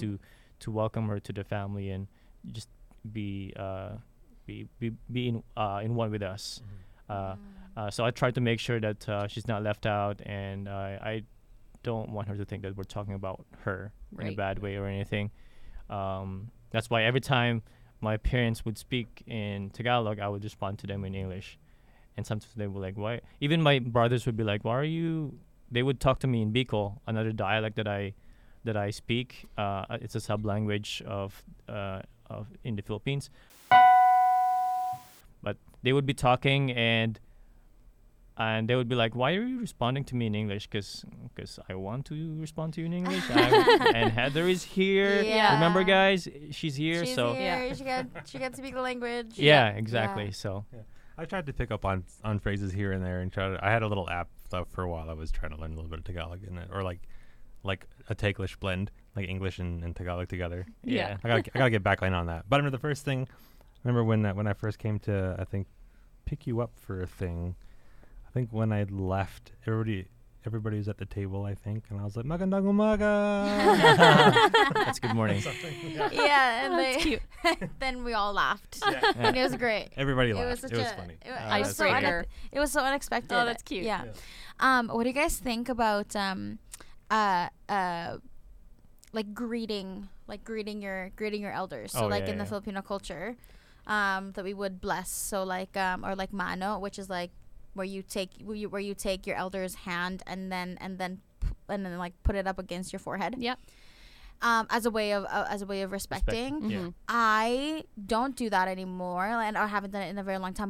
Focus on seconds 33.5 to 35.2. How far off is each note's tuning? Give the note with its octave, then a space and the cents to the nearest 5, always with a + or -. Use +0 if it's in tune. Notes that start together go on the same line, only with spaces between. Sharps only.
F#5 +0 B5 +10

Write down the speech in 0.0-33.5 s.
to to welcome her to the family and just be uh be be, be in uh in one with us. Uh, uh so I try to make sure that uh, she's not left out and I I don't want her to think that we're talking about her in a bad way or anything. Um that's why every time my parents would speak in Tagalog I would respond to them in English. And sometimes they were like why? Even my brothers would be like why are you they would talk to me in Bicol another dialect that I that I speak uh, it's a sub language of uh, of in the Philippines